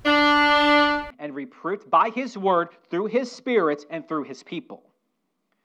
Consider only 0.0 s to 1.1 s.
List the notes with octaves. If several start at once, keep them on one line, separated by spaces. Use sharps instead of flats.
D4